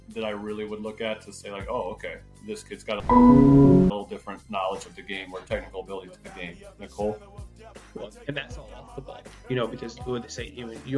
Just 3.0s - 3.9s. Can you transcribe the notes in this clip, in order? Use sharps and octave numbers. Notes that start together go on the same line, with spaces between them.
B3 B5
C#3
C#3
F#3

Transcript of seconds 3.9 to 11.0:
little different knowledge of the game or technical ability to the game. Nicole. Well, and that's all off the ball, you know, because what they say, you, you